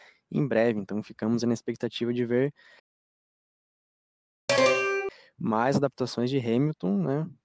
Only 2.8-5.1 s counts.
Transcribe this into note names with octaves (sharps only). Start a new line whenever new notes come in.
C#4
C4
G4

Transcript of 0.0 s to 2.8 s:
em breve. Então ficamos na expectativa de ver